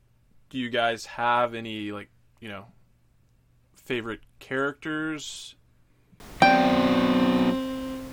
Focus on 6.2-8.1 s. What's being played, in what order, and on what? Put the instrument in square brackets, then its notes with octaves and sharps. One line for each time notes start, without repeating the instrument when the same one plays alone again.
[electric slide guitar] F#3 B3 D5 [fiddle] C4 [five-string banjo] G5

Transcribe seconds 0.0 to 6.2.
do you guys have any like you know, favorite characters